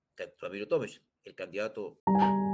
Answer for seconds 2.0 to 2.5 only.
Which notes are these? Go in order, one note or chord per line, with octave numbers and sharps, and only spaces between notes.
G3 A#5
G#5
A#5